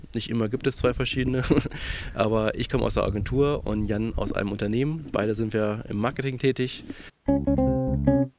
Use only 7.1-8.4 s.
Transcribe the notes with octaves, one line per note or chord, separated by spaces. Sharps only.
C#2 C#4
C#2 C#4
C4
C3
C#2
C3 C#4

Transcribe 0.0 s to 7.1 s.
Nicht immer gibt es zwei verschiedene, aber ich komme aus der Agentur und Jan aus einem Unternehmen. Beide sind wir im Marketing tätig